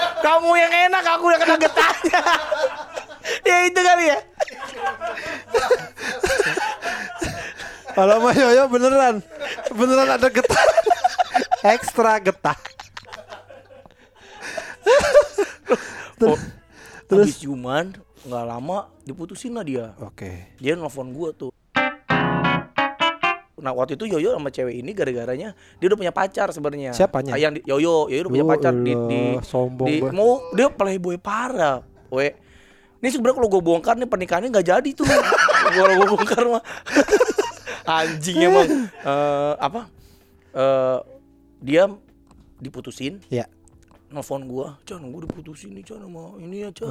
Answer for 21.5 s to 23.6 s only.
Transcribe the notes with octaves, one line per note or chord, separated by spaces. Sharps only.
C4 D4
E2 C#3 F3 G#3 B3 C4
B3 C#4
C#4 D#4
D4 E4
F4 G4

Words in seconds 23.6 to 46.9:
Nah waktu itu Yoyo sama cewek ini gara-garanya dia udah punya pacar sebenarnya. Siapanya? Ah, Yang di, Yoyo, Yoyo udah punya pacar di, di, sombong di- banget. mau dia playboy parah. We, ini sebenarnya kalau gue bongkar nih pernikahannya nggak jadi tuh. kalau gue bongkar mah anjing emang. Eh, apa? Eh, dia diputusin, Ya. nelfon gua, Chan, gue diputusin nih Chan sama ini ya Chan.